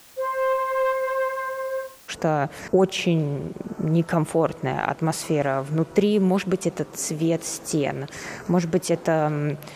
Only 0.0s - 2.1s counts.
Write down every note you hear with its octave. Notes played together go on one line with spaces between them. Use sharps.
C5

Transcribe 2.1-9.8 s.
что очень некомфортная атмосфера внутри. Может быть, это цвет стен, может быть, это